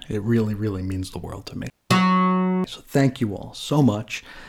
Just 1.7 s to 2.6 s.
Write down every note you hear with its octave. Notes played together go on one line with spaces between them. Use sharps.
F#3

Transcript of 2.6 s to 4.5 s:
So, thank you all so much.